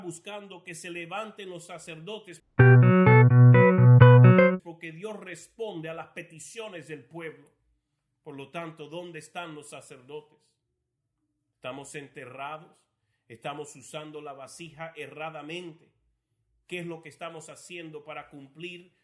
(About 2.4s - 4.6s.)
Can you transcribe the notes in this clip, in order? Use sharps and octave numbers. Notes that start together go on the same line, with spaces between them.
B2 G4
F#3
B2 A4
B2
F#3 B4
B2
B2 B4
F#3
C5